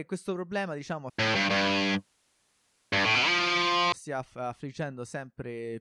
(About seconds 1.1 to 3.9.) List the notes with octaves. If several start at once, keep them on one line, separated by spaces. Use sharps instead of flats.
A2
G2
G2
G2
A2
B2
F3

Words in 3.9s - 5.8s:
stia aff- affliggendo sempre